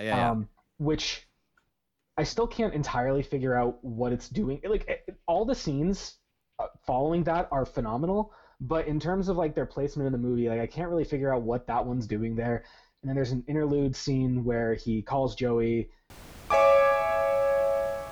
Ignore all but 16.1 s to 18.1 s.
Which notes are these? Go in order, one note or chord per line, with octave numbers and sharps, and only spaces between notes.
C#5 E5 G#5 D6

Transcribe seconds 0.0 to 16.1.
yeah, yeah. um, which I still can't entirely figure out what it's doing. Like it- all the scenes uh, following that are phenomenal, But in terms of like their placement in the movie, like I can't really figure out what that one's doing there. And then there's an interlude scene where he calls Joey,